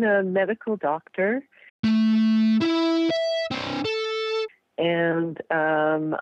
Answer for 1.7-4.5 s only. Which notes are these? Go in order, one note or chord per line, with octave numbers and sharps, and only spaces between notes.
A3
E4 E5
E5
C4 D4
A4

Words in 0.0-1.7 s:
a medical doctor,